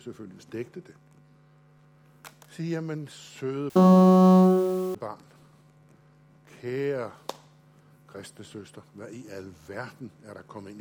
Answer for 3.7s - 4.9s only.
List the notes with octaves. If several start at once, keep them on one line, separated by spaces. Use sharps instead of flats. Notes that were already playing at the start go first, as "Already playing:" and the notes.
F#3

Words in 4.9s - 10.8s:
barn, kære kristne søster, hvad i alverden er der kommet ind